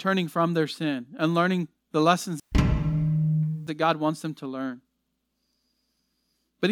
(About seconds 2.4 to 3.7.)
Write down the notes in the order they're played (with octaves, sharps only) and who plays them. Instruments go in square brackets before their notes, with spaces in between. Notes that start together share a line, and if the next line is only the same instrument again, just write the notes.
[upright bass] D#3 D4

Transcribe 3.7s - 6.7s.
that God wants them to learn. But